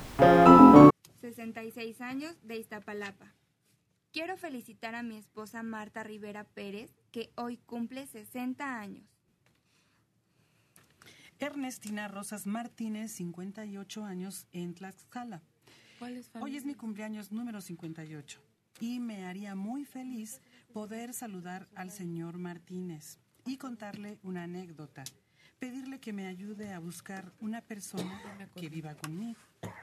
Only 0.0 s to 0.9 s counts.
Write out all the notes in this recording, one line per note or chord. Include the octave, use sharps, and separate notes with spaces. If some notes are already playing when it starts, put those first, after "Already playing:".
C#3 F3
F2 B5 E6
F1
B2 D3 C#6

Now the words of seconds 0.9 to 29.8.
66 años, de Iztapalapa. Quiero felicitar a mi esposa Marta Rivera Pérez, que hoy cumple 60 años. Ernestina Rosas Martínez, 58 años, en Tlaxcala. ¿Cuál es Hoy es mi cumpleaños número 58 y me haría muy feliz poder saludar al señor Martínez y contarle una anécdota. Pedirle que me ayude a buscar una persona que viva conmigo.